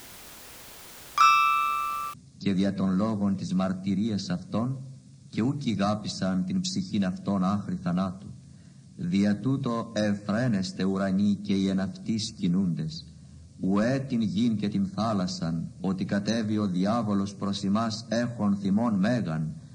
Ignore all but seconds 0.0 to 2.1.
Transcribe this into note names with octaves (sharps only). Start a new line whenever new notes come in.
D6 E6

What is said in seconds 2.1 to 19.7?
και δια των λόγων της μαρτυρίας αυτών και ούκ γάπησαν την ψυχήν αυτών άχρη θανάτου. Δια τούτο εφραίνεστε ουρανοί και οι εναυτείς κινούντες, ουέ την γην και την θάλασσαν, ότι κατέβει ο διάβολος προς εμάς έχων θυμών μέγαν,